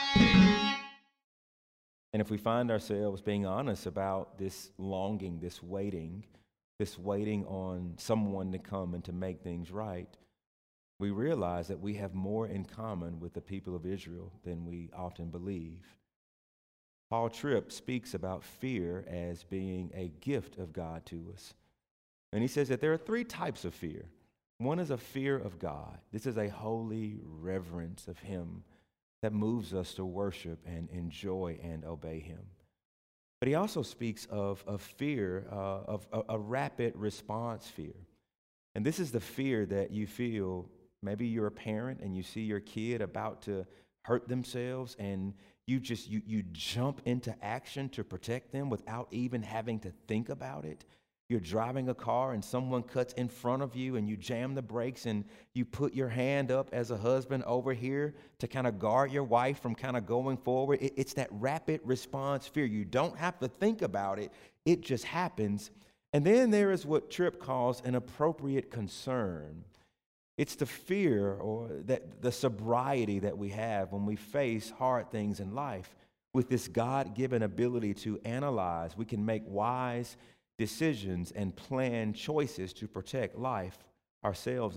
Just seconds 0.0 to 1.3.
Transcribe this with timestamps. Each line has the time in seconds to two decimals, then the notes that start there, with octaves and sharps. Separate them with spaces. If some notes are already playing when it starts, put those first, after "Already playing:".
Already playing: C#4
0.16 G#3
0.20 A#3
0.34 F#3
0.41 G#3